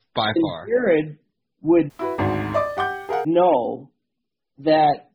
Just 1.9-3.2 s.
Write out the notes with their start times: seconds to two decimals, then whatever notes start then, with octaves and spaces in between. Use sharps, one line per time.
1.99 E4 F#4 B4
2.18 G#1 D2 G#2
2.54 D5 D#5 D6
2.77 G4 F#5 D6 G6
3.09 G#4 A#4 F5 F#5